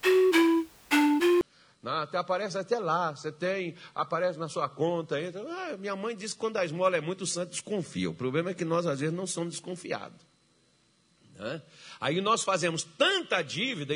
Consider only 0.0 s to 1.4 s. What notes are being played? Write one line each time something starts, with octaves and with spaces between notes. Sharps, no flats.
F#4
E4
D4
F4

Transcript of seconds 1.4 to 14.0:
até aparece até lá, você tem, aparece na sua conta. Entra. Ah, minha mãe disse que quando a esmola é muito, o santo desconfia. O problema é que nós, às vezes, não somos desconfiados. Né? Aí nós fazemos tanta dívida